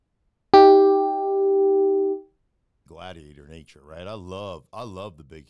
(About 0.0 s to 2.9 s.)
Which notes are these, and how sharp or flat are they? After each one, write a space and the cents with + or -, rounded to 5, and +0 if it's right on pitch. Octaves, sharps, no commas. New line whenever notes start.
D#4 +15 G4 +0